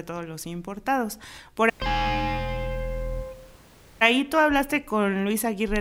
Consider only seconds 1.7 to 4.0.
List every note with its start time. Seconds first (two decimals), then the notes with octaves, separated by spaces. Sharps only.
1.82 E1 C5 G#5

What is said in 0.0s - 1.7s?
todo los importados. Por